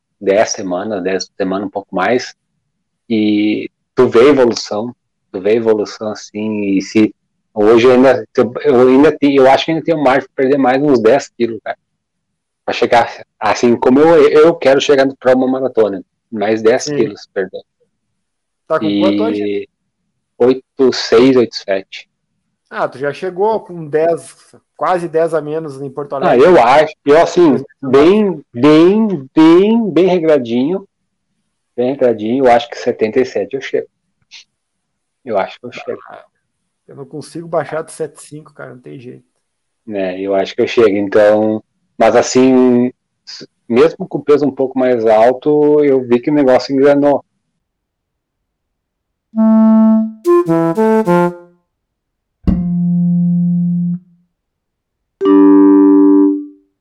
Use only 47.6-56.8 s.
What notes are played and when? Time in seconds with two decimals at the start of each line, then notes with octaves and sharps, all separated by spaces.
49.36 A3
50.25 F4
50.47 E3
50.76 A3
51.06 F3
52.47 F3
55.21 D4 G4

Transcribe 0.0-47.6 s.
10 semanas, 10 semanas, um pouco mais, e tu vê evolução, tu vê evolução assim, e se hoje eu ainda, eu ainda tenho, eu acho que ainda tenho margem para perder mais uns 10 quilos, cara. Pra chegar, assim, como eu, eu quero chegar para uma maratona, mais 10 Sim. quilos, perdão. Tá com e quanto hoje? 8, 6, 8, 7. Ah, tu já chegou com 10, quase 10 a menos em Porto Alegre. Ah, eu acho. Eu, assim, bem, bem, bem, bem regradinho. Bem regradinho, eu acho que 77 eu chego. Eu acho que eu chego. Eu não consigo baixar do 75, cara, não tem jeito. Né, eu acho que eu chego. Então, mas assim, mesmo com peso um pouco mais alto, eu vi que o negócio engrenou.